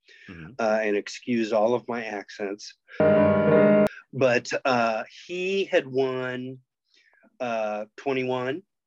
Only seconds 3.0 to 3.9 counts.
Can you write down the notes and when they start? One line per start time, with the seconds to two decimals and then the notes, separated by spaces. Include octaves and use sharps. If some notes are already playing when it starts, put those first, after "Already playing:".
Already playing: G2 D#3 G#3
3.16 G2
3.47 D#3 G#3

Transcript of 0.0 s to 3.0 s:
mm-hmm. uh, and excuse all of my accents.